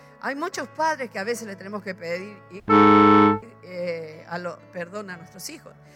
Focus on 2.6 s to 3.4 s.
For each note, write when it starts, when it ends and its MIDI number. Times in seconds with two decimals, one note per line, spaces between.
2.70 3.31 44
2.70 3.32 69